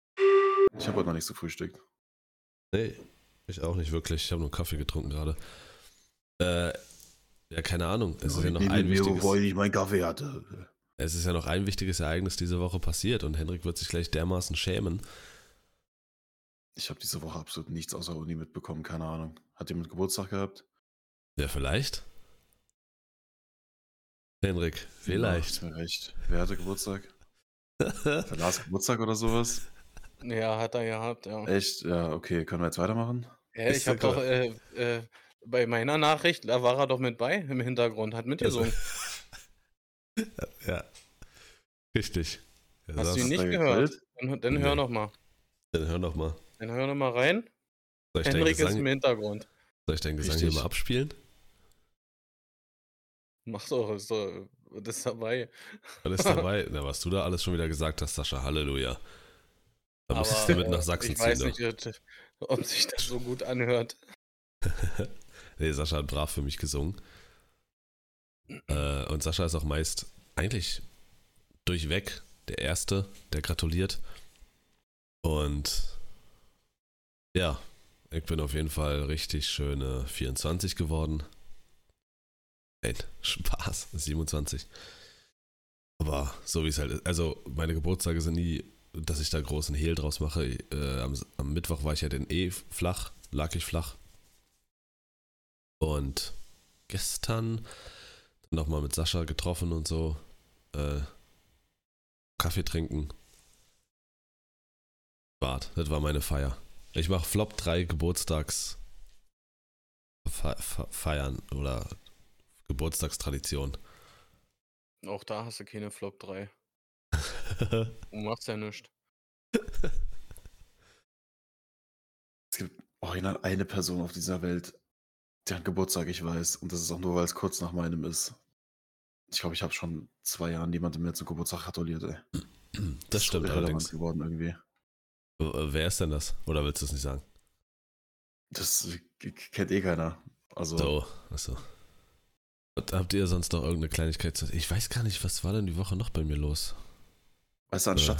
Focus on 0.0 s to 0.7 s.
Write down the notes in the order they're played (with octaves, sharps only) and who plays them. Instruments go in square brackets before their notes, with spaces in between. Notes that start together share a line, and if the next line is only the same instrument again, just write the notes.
[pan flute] G4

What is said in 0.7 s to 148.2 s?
Ich habe heute noch nichts gefrühstückt. Nee, ich auch nicht wirklich. Ich habe nur Kaffee getrunken gerade. Äh, ja, keine Ahnung. Es ist ja noch ein wichtiges, bevor ich nicht meinen Kaffee hatte. es ist ja noch ein wichtiges Ereignis diese Woche passiert und Henrik wird sich gleich dermaßen schämen. Ich habe diese Woche absolut nichts außer Uni mitbekommen, keine Ahnung. Hat jemand Geburtstag gehabt? Ja, vielleicht. Henrik, Ja, vielleicht. mir recht. Wer hatte Geburtstag? Hat Lars Geburtstag oder sowas? Ja, hat er gehabt, ja. Echt? Ja, okay. Können wir jetzt weitermachen? Ja, ich ja habe doch äh, äh, bei meiner Nachricht, da war er doch mit bei im Hintergrund, hat mitgesungen. ja. Richtig. Ja, Hast du ihn nicht gehört? Dann, dann Nee. hör noch mal. Dann hör noch mal. Dann hör noch mal rein. Henrik ist im Hintergrund. Soll ich deinen Gesang Richtig. hier mal abspielen? Mach doch, ist doch das ist dabei. Ist dabei? Na, was du da alles schon wieder gesagt hast, Sascha, Halleluja. Da musstest du mit nach äh, Sachsen ich weiß ziehen. nicht, äh, ob sich das so gut anhört. nee, Sascha hat brav für mich gesungen. Äh, und Sascha ist auch meist eigentlich durchweg der Erste, der gratuliert. Und ja, ich bin auf jeden Fall richtig schöne 24 geworden. Nein, Spaß, 27. Aber so wie es halt ist. Also meine Geburtstage sind nie, dass ich da großen Hehl draus mache. Äh, am, am Mittwoch war ich ja dann eh flach, lag ich flach. Und gestern nochmal mit Sascha getroffen und so. Äh, Kaffee trinken. Bad, das war meine Feier. Ich mache Flop 3 Geburtstags Fe- Fe- Feiern oder Geburtstagstradition. Auch da hast du keine Flop 3. Du machst ja nichts. Es gibt original eine Person auf dieser Welt, deren Geburtstag ich weiß. Und das ist auch nur, weil es kurz nach meinem ist. Ich glaube, ich habe schon zwei Jahre niemandem mehr zum Geburtstag gratuliert, ey. Das ist stimmt allerdings. geworden irgendwie. Äh, Wer ist denn das? Oder willst du es nicht sagen? Das kennt eh keiner. Also, So, achso. Und Habt ihr sonst noch irgendeine Kleinigkeit? zu- Ich weiß gar nicht, was war denn die Woche noch bei mir los? weißt du, anstatt Ja.